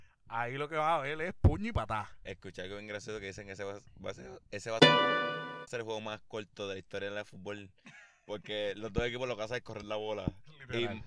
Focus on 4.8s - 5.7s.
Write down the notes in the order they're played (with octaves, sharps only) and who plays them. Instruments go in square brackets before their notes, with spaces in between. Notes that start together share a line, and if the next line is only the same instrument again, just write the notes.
[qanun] B4 D5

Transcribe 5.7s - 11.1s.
ser el juego más corto de la historia del fútbol. Porque los dos equipos lo que hacen es correr la bola. Literal.